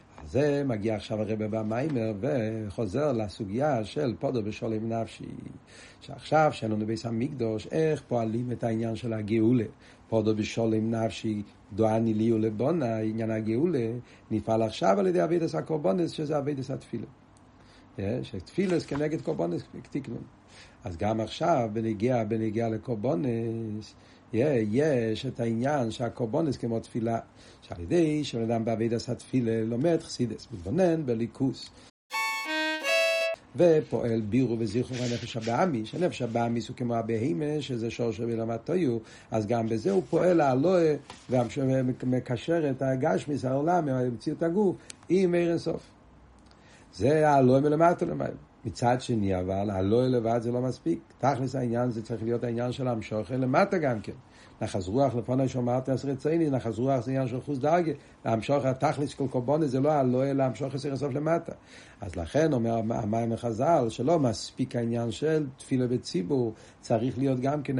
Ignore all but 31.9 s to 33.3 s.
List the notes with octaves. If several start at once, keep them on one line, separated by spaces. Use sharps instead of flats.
A5 C#6
D#4
C#5 E5